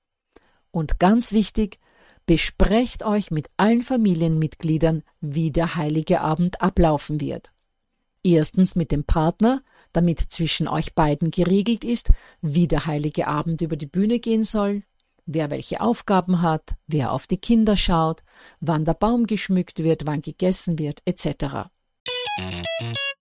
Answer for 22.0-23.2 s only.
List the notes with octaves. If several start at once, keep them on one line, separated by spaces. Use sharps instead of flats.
B4
G#5
F#2
F2
E5
A#2
C#5